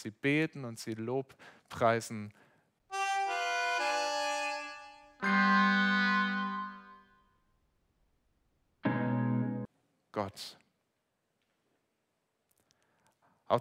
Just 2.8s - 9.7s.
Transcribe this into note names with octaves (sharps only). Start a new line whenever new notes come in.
G4
F4 B4
D4 G#5
G3 B3 C6 G6 C7
B2 G#3 C#4 D#4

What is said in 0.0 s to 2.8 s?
sie beten und sie lobpreisen